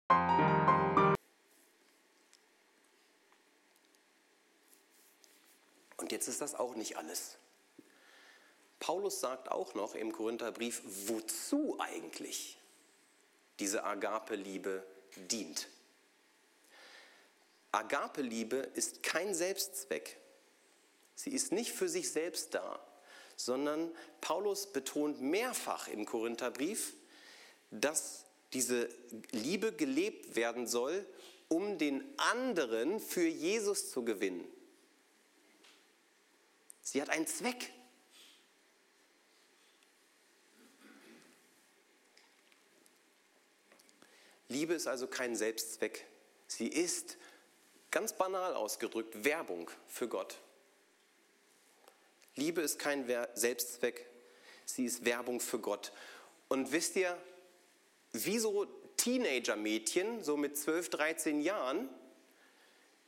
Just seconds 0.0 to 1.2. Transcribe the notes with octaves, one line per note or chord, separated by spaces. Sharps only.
F2 C6
A#5
D#3 G3
A#5
F2 C6
D#3 G3 D6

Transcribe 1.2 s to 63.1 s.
Und jetzt ist das auch nicht alles. Paulus sagt auch noch im Korintherbrief, wozu eigentlich diese Agape-Liebe dient. Agape-Liebe ist kein Selbstzweck. Sie ist nicht für sich selbst da, sondern Paulus betont mehrfach im Korintherbrief, dass diese Liebe gelebt werden soll, um den anderen für Jesus zu gewinnen. Sie hat einen Zweck. Liebe ist also kein Selbstzweck. Sie ist, ganz banal ausgedrückt, Werbung für Gott. Liebe ist kein Selbstzweck, sie ist Werbung für Gott. Und wisst ihr, wie so Teenager-Mädchen, so mit 12, 13 Jahren,